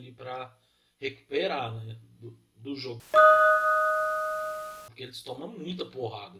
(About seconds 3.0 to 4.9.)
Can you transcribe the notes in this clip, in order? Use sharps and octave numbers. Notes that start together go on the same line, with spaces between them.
D#5 D#6 F#6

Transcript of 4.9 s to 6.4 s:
porque eles tomam muita porrada,